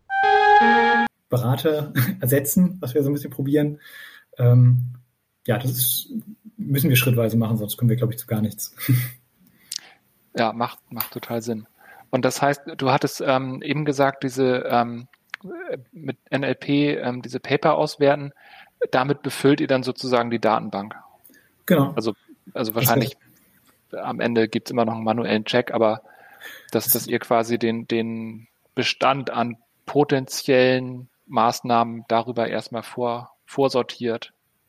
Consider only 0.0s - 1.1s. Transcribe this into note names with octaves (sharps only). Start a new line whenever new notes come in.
G5
G#4
G#5
A#3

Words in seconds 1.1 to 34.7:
Berater ersetzen, was wir so ein bisschen probieren. Ähm, ja, das ist, müssen wir schrittweise machen, sonst kommen wir, glaube ich, zu gar nichts. Ja, macht, macht total Sinn. Und das heißt, du hattest ähm, eben gesagt, diese ähm, mit NLP ähm, diese Paper auswerten, damit befüllt ihr dann sozusagen die Datenbank. Genau. Also, also wahrscheinlich am Ende gibt es immer noch einen manuellen Check, aber dass, dass ihr quasi den, den Bestand an potenziellen Maßnahmen darüber erstmal vor, vorsortiert.